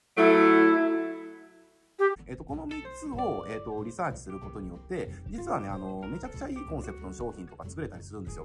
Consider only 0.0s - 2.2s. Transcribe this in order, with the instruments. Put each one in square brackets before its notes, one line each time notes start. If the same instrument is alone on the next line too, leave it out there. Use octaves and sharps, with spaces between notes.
[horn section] F#3 A3 [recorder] E4
[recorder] G4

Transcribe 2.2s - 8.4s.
えっ、ー、と、この3つを、えっ、ー、と、リサーチすることによって、実はね、あの、めちゃくちゃいいコンセプトの商商品とか作れたりするんですよ。